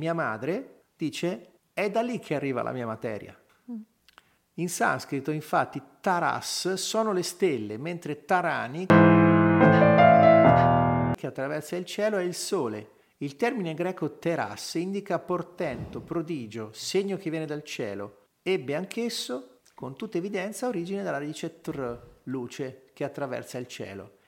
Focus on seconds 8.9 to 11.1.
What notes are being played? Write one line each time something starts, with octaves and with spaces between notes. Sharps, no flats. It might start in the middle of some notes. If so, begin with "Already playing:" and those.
Already playing: G#2 E3 C5
A2 E3 C5
D5
F5
E5
E5
E2 B2 F5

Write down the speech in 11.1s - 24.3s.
che attraversa il cielo, è il sole. Il termine greco teras indica portento, prodigio, segno che viene dal cielo. Ebbe anch'esso, con tutta evidenza, origine dalla radice tr, luce, che attraversa il cielo.